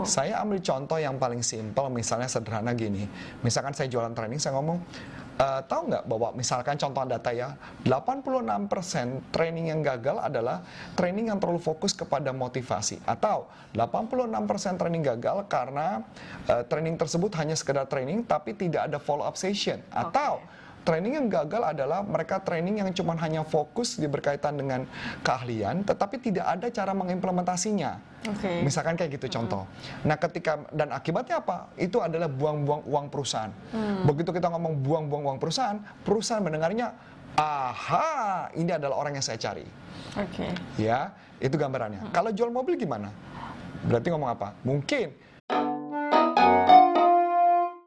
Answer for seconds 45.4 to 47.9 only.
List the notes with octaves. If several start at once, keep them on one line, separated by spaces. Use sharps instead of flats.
D3 B3
D4
B3 D#4 E4
F#2 F#3 B3 F#5 G#5
D4 F4 F#5
D#4